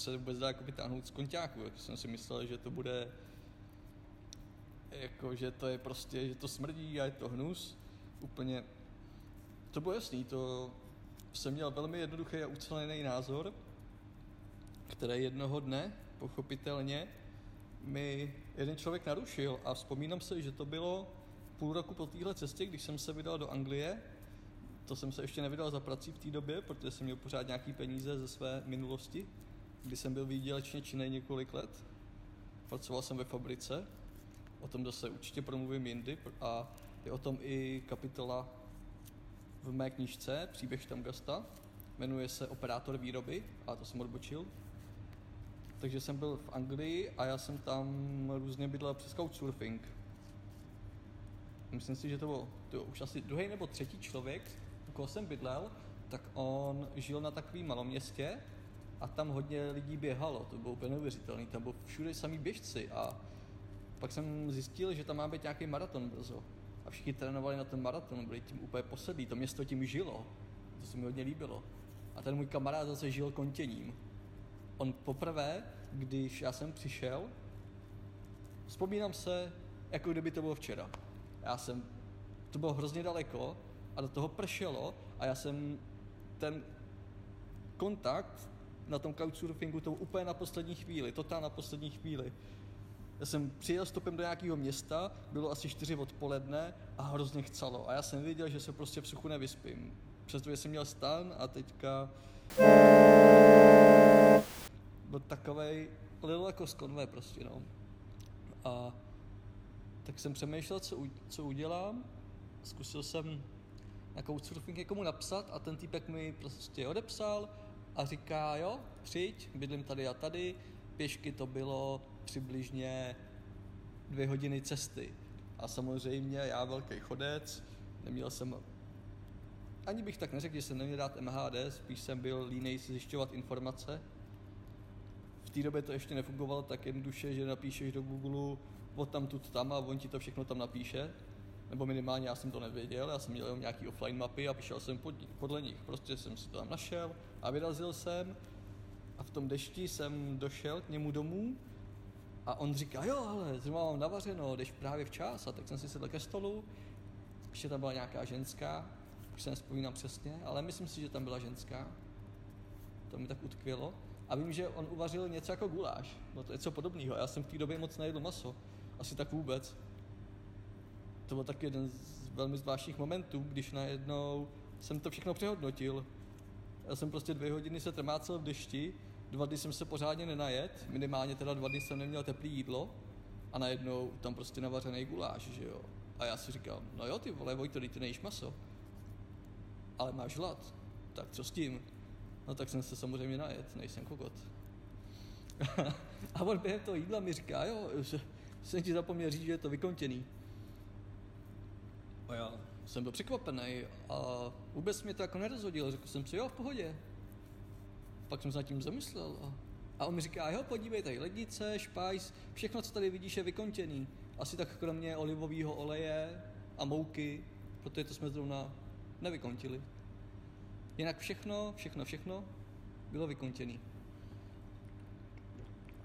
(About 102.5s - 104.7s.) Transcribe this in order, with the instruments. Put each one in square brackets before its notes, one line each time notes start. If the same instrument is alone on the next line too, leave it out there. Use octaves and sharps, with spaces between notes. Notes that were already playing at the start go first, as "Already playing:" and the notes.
[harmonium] D3 G#3 A3 C5